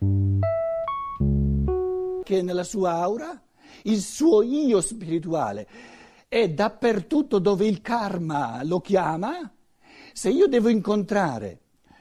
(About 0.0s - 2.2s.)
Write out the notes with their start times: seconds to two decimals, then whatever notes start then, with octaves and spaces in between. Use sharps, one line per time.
0.02 G2
0.43 E5
0.88 C#6
1.20 C#2
1.68 F#4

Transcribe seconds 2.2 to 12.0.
che è nella sua aura, il suo io spirituale è dappertutto dove il karma lo chiama Se io devo incontrare